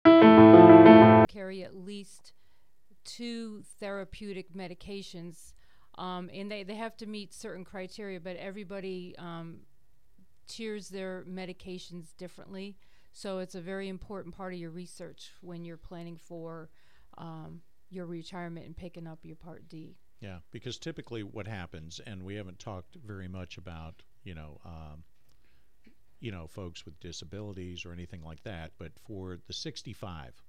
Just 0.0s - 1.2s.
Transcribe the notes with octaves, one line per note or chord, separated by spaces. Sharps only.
E4
A3
A2
F3
E4
A3
A2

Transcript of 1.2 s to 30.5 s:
carry at least two therapeutic medications um, and they, they have to meet certain criteria but everybody um, tiers their medications differently. So it's a very important part of your research when you're planning for um, your retirement and picking up your Part D. Yeah, because typically what happens, and we haven't talked very much about, you know, um, you know, folks with disabilities or anything like that, but for the 65